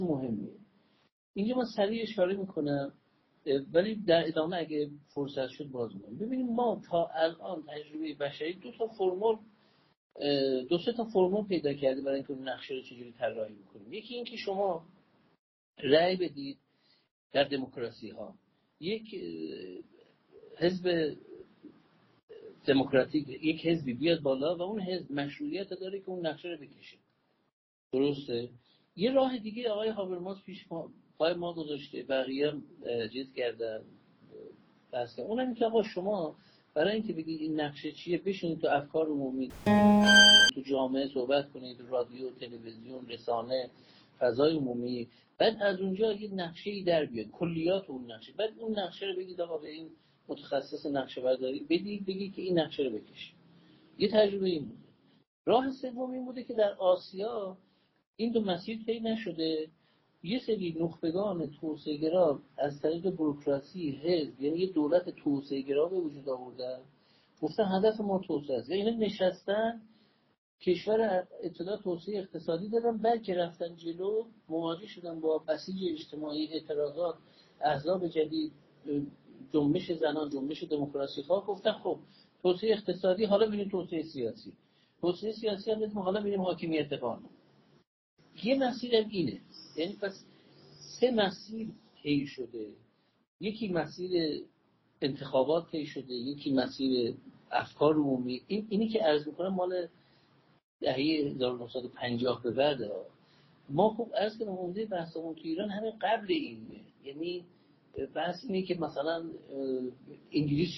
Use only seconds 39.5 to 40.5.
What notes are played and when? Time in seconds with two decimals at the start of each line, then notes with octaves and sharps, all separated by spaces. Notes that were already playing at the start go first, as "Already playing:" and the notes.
39.66 G#3
40.05 G6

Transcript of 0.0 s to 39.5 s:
مهمیه. اینجا من سریع اشاره می‌کنم. ولی در ادامه اگه فرصت شد باز می‌کنم. ببینید ما تا الان تجربه بشری دو تا فرمول دو سه تا فرمول پیدا کرده برای اینکه نقشه رو چجوری طراحی بکنیم. یکی اینکه شما رأی بدید در دموکراسی ها یک حزب دموکراتیک یک حزبی بیاد بالا و اون حزب مشروعیت داره که اون نقشه رو بکشه. درسته؟ یه راه دیگه آقای هابرماس پیش پای ما گذاشته بقیه جز کردن بس اونم که آقا شما برای اینکه بگید این نقشه چیه بشینید تو افکار عمومی